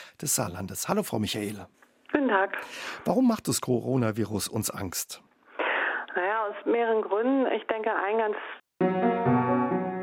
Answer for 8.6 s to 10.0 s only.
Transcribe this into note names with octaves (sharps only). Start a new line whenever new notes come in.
F#3
A#3
B2
C#4
F#3